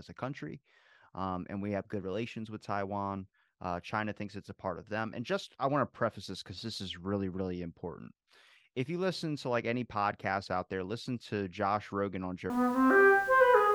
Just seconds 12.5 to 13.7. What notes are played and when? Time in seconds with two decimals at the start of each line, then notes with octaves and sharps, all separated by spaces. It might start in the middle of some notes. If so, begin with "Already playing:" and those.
Already playing: B3
12.73 C4
12.91 G4
13.28 C5
13.41 B4
13.54 G#4